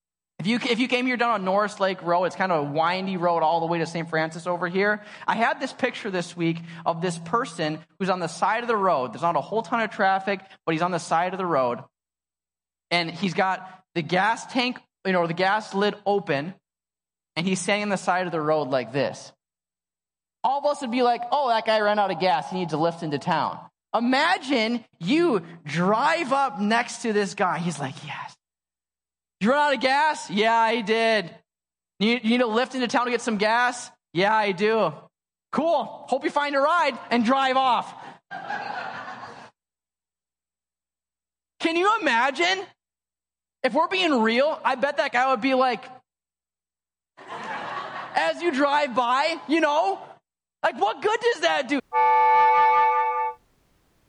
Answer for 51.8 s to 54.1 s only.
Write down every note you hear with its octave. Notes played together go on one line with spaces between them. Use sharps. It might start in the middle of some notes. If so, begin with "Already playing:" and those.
B4 F#5 A5 D6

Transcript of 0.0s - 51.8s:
If you, if you came here down on Norris Lake Road, it's kind of a windy road all the way to St. Francis over here. I had this picture this week of this person who's on the side of the road. There's not a whole ton of traffic, but he's on the side of the road. And he's got the gas tank you know, the gas lid open, and he's standing on the side of the road like this. All of us would be like, oh, that guy ran out of gas. He needs a lift into town. Imagine you drive up next to this guy. He's like, yes. You run out of gas? Yeah, I did. You, you need a lift into town to get some gas? Yeah, I do. Cool. Hope you find a ride and drive off. Can you imagine? If we're being real, I bet that guy would be like, as you drive by, you know, like what good does that do?